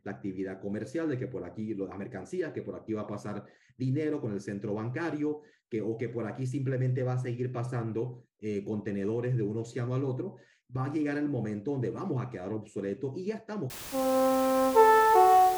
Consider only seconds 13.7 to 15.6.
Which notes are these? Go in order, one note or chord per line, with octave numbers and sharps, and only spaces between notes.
C4
A4
F#4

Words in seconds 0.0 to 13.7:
la actividad comercial, de que por aquí las mercancías, que por aquí va a pasar dinero con el centro bancario, que, o que por aquí simplemente va a seguir pasando eh, contenedores de un océano al otro, va a llegar el momento donde vamos a quedar obsoletos y ya estamos